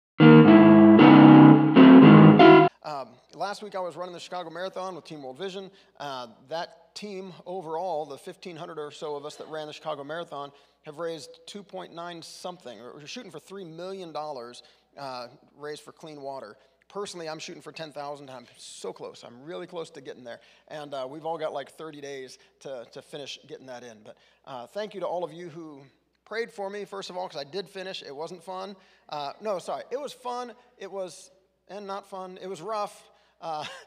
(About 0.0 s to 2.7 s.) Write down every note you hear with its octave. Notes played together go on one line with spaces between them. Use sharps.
D#3 A#3
G#2 E4
D3 B3 C#4 D#4 A4
F#3 A3 C4
G2 D#3 E3 G#3
E4 F#4 F5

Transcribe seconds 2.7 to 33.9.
Um, last week I was running the Chicago Marathon with Team World Vision. Uh, that team overall, the 1,500 or so of us that ran the Chicago Marathon, have raised 2.9 something. We're shooting for $3 million uh, raised for clean water. Personally, I'm shooting for 10,000. I'm so close. I'm really close to getting there. And uh, we've all got like 30 days to, to finish getting that in. But uh, thank you to all of you who prayed for me, first of all, because I did finish. It wasn't fun. Uh, no, sorry. It was fun. It was, and not fun. It was rough. Uh,